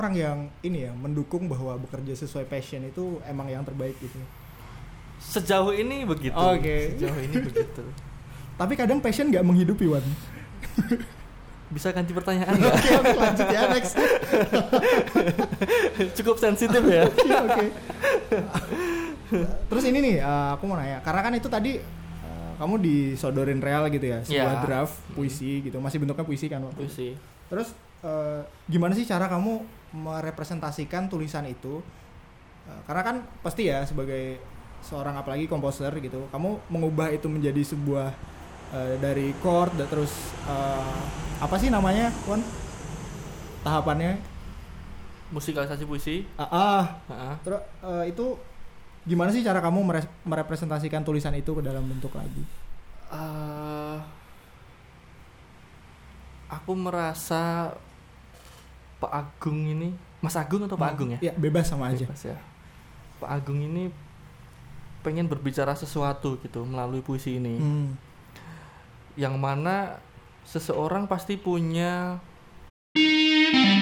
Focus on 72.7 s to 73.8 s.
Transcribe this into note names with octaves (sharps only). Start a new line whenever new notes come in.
D#4
C4
G3